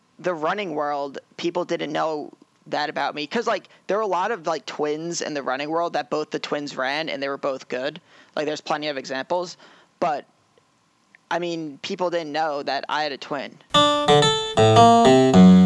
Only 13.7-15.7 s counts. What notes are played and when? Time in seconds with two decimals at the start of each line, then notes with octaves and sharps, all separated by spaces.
13.75 D4
14.08 D3
14.22 A4
14.57 A2
14.76 A#3
15.05 C3
15.34 F#2